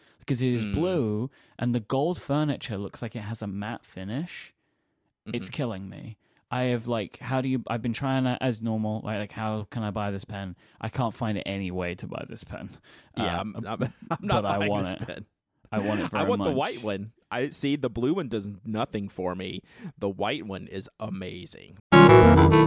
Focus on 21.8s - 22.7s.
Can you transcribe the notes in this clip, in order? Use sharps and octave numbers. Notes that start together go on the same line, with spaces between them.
B1 D#3 G3 C#4 F4
A2 E3 F#4
F2 A#3
C#2 E4
A3 E4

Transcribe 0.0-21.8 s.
because it is mm. blue and the gold furniture looks like it has a matte finish. Mm-hmm. It's killing me. I have like, how do you? I've been trying to, as normal, like, like how can I buy this pen? I can't find any way to buy this pen. Yeah, uh, I'm, I'm, I'm, not. But I want it. Pen. I want it. I want much. the white one. I see the blue one does nothing for me. The white one is amazing.